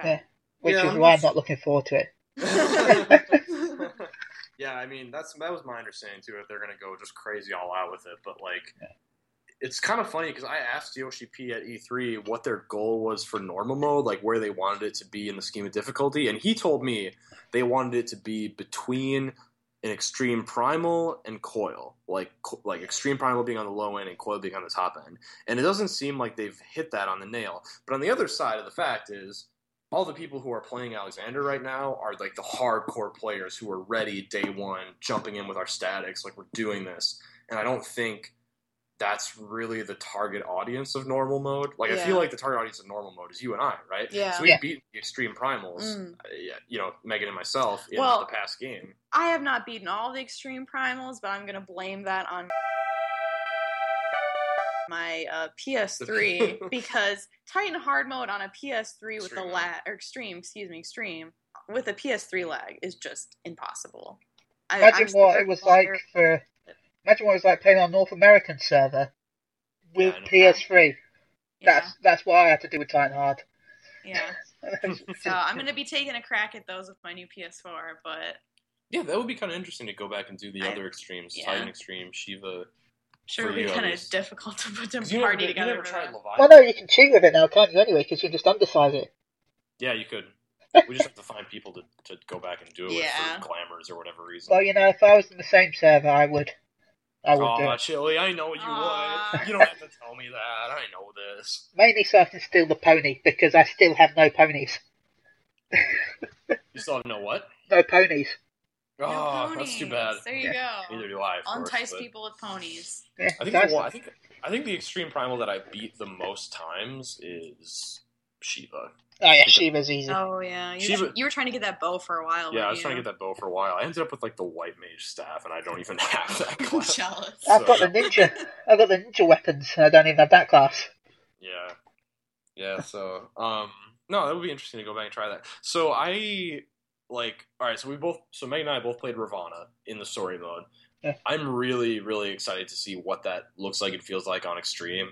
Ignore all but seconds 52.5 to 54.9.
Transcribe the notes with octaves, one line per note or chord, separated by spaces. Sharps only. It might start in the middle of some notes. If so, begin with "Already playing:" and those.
Already playing: E5 G5
E5 G5
D5 F#5
D5 F#5
E5 G5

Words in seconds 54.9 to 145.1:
my uh, PS3 because Titan hard mode on a PS3 with the Extreme. lag or extreme, excuse me, extreme with a PS3 lag is just impossible. I, Imagine I'm what it was like for. Imagine what it was like playing on North American server with Yeah, PS3. Yeah, That's that's what I had to do with Titan Hard. yeah. So I'm going to be taking a crack at those with my new PS4, but Yeah, that would be kind of interesting to go back and do the I- other extremes, yeah. Titan Extreme, Shiva. sure it'd be kind of difficult to put them 'Cause You never, party you together. never tried that. Leviathan. well, no, you can cheat with it now, can't you? Anyway, because you can just undersize it. Yeah, you could. We just have to find people to, to go back and do it Yeah. with for glamours or whatever reason. Well, you know, if I was in the same server, I would. I would do Aw. Chili, I know what you Aw. would. You don't have to tell me that. I know this. Mainly so I can steal the pony because I still have no ponies. You still have no what? No ponies. No Oh, that's too bad. There you go. Neither do I. Of course, Entice but- people with ponies. Yeah, I think the I think I think the extreme primal that I beat the most times is Shiva. Oh yeah, Shiva's easy. Oh yeah, you, Shiva- you were trying to get that bow for a while. Yeah, I weren't was trying to get that bow for a while. I ended up with like the white mage staff, and I don't even have that I'm class. jealous. I've got the ninja. I've got the ninja weapons, I don't even have that class. Yeah. Yeah, so um no, that would be interesting to go back and try that. So I like all right, so we both so Meg and I both played Ravana in the story mode. Yeah. I'm really, really excited to see what that looks like and feels like on extreme.